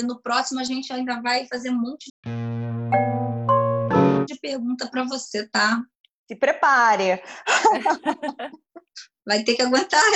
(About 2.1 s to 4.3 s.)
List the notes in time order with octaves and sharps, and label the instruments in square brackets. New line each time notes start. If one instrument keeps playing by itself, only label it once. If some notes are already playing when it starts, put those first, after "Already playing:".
[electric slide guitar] A#2
[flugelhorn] B3 [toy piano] D5 G5
[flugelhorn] C#5 [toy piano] C6
[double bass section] C#3 F#3 [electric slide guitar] G3 A3 [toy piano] D#4 A#4 [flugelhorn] B4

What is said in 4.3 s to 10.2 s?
de pergunta para você, tá? Se prepare. vai ter que aguentar,